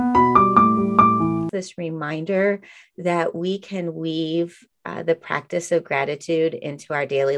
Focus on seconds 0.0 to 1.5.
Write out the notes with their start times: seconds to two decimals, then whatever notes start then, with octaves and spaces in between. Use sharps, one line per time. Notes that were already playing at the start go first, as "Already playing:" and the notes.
Already playing: B3
0.15 B2 B5
0.35 G3 D6
0.56 A2 D6
0.77 G3
0.98 A2 D6
1.20 E3